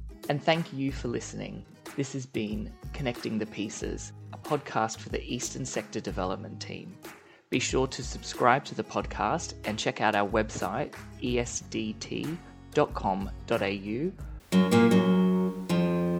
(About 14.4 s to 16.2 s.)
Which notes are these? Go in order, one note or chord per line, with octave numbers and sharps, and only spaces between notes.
F#2 F#3
A#2 A#3
F#2 F#3
F2 F3